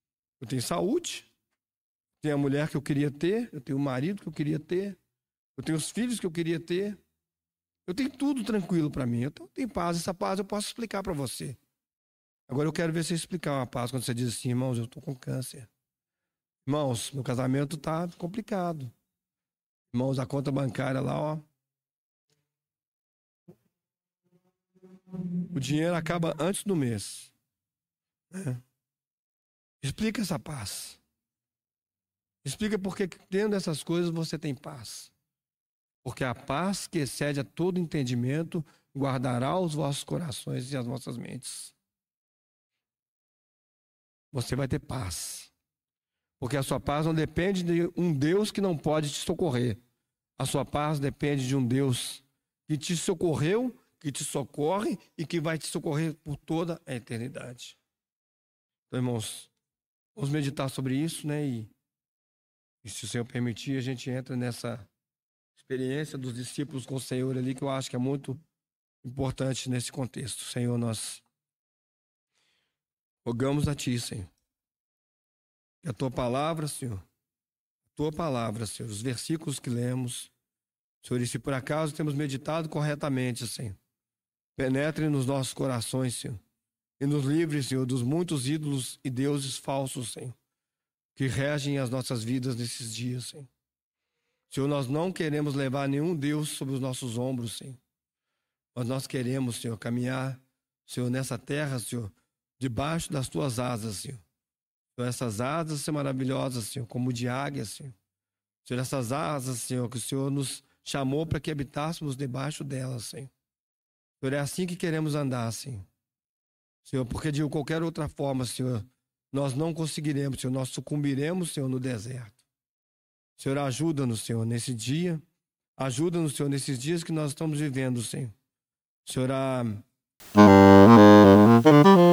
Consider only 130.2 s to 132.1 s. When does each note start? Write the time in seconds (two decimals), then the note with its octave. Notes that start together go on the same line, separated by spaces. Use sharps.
130.37 G#2
130.47 G2
130.87 A#2
130.97 G#2
131.24 G2
131.36 G#2
131.46 A#2
131.65 D#3
131.71 D3
131.84 G3
131.96 F3